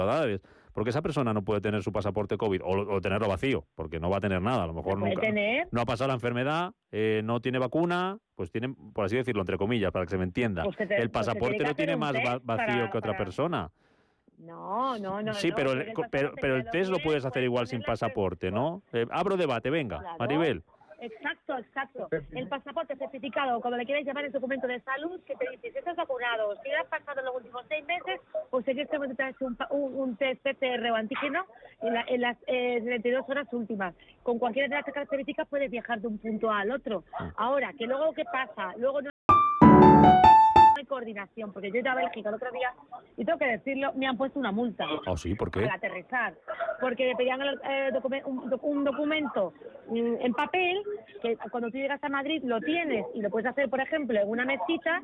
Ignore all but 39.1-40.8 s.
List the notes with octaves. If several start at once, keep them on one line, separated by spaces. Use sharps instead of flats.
D6
E1 D2 D3 F#3 B5
A5
F#5
A5
A5